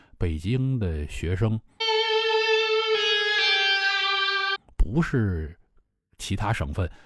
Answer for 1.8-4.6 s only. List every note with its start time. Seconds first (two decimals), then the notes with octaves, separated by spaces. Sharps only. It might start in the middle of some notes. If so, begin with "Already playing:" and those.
Already playing: A4
2.95 G#4
3.38 G4